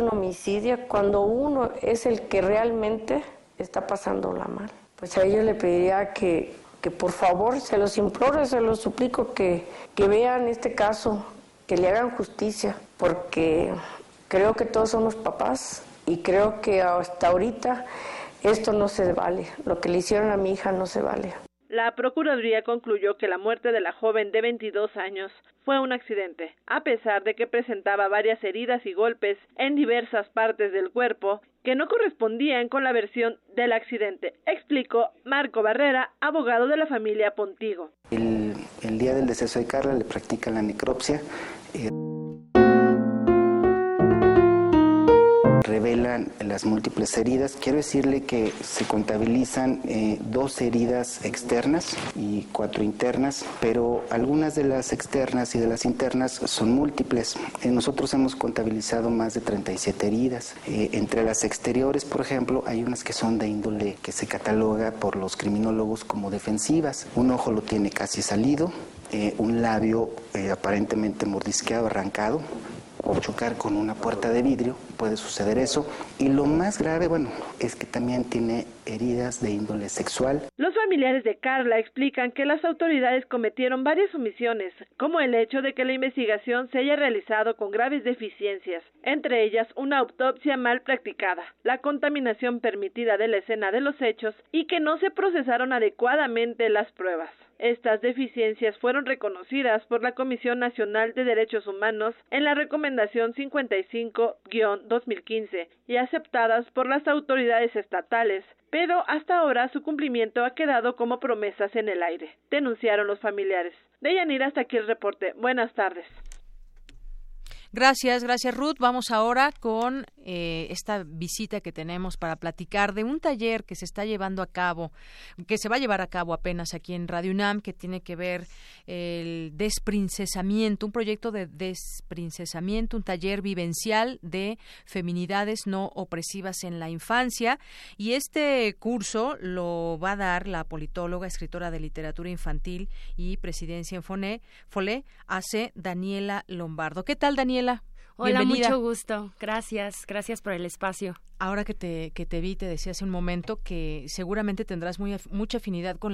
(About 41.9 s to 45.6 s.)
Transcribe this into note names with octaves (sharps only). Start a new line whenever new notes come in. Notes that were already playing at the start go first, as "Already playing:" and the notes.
Already playing: D#3 A#3
A#2 A3 C4 F#4
F4
F#4
A2 F3 A3 F#4
F4
F#4
F4
D#4
A#4
C3 D#3 A3 C5